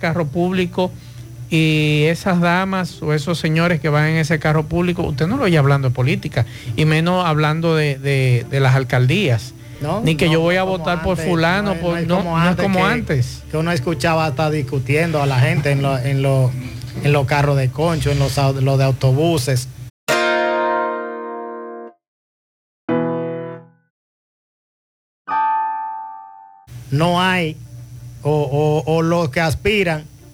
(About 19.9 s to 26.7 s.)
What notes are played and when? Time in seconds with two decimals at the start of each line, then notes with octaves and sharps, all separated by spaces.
20.08 A#3 D#4 F4 C5
22.89 B2 E3 B4
25.27 G5 A5 D6 D#6 F#6